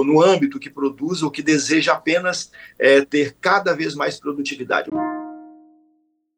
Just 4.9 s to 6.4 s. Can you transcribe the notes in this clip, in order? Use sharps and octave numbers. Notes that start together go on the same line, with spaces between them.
D#4 F4